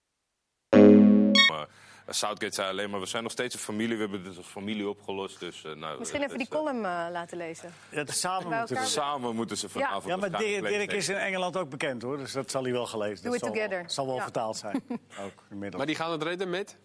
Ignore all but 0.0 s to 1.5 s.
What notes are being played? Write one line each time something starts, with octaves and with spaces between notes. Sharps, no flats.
G#2 G#3 B3 C#5
C#6 A#6